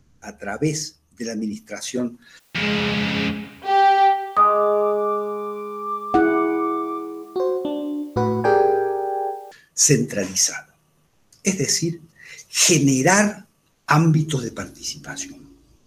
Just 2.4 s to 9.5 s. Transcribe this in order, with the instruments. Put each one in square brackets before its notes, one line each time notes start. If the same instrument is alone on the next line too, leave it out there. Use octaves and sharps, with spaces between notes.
[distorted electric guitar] F2 C#3 [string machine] G#3
[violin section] G4
[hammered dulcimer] G#3 [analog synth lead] D6 [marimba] D#6
[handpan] E4 G#4 F#5
[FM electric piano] F#4 C5
D4
A2 F#4 B4 F#5
G4 G#4 A#4 D5 G5 G#5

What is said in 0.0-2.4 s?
a través de la administración